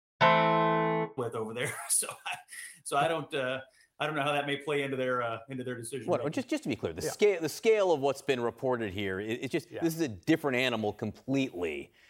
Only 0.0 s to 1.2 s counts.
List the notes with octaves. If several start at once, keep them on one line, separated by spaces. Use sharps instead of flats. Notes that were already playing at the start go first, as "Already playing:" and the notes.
E3 A3 C4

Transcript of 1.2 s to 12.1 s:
with over there. So, I, so I don't. Uh, I don't know how that may play into their uh, into their decision. Well, just just to be clear, the yeah. scale the scale of what's been reported here, it, it's just yeah. this is a different animal completely